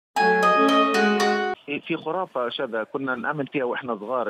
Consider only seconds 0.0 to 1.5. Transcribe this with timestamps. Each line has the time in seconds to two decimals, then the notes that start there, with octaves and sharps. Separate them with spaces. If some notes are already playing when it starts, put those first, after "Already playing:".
0.16 F#3 A3 G#5
0.43 D#5
0.55 A3 C#4
0.69 D#5
0.94 G#3 F#4
1.20 F#4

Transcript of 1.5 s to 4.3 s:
في, في خرافة شذا كنا نأمن فيها وإحنا صغار